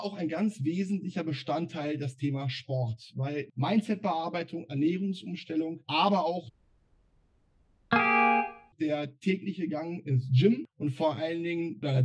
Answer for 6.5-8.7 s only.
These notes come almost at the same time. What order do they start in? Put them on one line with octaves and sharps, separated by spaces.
A#3 G#4 G4